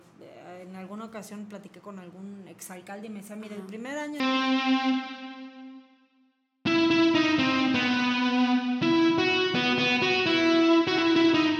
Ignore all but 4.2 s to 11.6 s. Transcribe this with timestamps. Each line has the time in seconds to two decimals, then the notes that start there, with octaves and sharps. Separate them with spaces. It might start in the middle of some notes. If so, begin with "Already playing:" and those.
Already playing: C4
6.67 E4
6.91 E4
7.15 D#4
7.39 C4
7.74 B3
8.82 E4
9.18 F#4
9.55 B3
9.78 B3
10.02 F#4
10.26 E4
10.87 F#4
10.98 E4
11.16 E4
11.34 D#4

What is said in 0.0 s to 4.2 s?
eh, en alguna ocasión platiqué con algún exalcalde y me decía, mira, el primer año